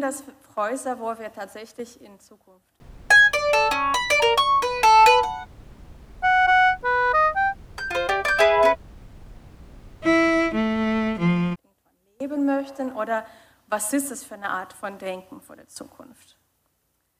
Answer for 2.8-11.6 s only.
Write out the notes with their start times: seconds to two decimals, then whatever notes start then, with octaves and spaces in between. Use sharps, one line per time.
3.10 G#5
3.33 D5
3.53 A4
3.71 C#4
3.94 B5
4.10 D5
4.22 A#4
4.38 C#6
4.62 B4
4.83 A4
5.06 B4
5.23 F#5
6.23 F#5
6.47 F#5
6.84 B4
7.13 D#5
7.36 G5
7.78 G6
7.91 F4 C5
8.09 G4 D5
8.25 D5 G6
8.39 E4 G#4 B4
8.63 C#4 B4
10.04 E4
10.54 A3
11.19 F3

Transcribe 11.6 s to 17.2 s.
irgendwann leben möchten? Oder was ist das für eine Art von Denken vor der Zukunft?